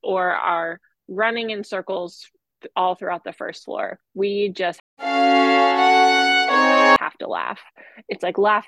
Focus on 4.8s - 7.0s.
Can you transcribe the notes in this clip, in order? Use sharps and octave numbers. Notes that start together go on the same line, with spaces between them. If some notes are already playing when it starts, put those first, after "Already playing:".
C#4 F#4 A4 F5
F#5
C4 D#4 G#4 C#5